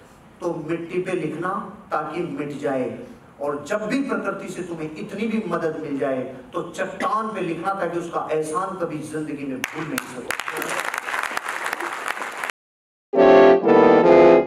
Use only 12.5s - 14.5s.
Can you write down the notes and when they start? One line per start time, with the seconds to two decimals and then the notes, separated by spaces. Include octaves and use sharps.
13.14 F3 A3 C4 D4 G4 C#5
13.63 D#3 G3 A#3 B3 E4 A4
14.03 D2 E3 F3 C4 F4 G#4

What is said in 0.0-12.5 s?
तो मिट्टी पे लिखना ताकि मिट जाए। और जब भी प्रकृति से तुम्हें इतनी भी मदद मिल जाए तो चट्टान पे लिखना था कि उसका एहसान कभी ज़िंदगी में भूल नहीं सको।